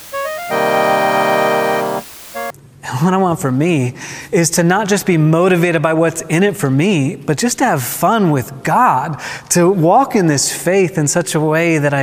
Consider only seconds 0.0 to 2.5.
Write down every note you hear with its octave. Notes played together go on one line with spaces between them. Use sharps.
C#5
D#5
F5
C3 D#3 G3 A#3 D#5 G5
A#3 C#5 F5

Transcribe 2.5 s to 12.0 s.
and what I want for me, is to not just be motivated by what's in it for me, but just to have fun with God, to walk in this faith in such a way that I